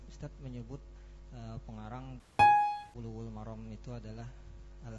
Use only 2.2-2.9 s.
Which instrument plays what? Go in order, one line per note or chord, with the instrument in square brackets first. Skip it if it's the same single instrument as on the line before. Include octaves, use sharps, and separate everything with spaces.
[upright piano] G#5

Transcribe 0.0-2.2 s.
Ustaz menyebut uh, pengarang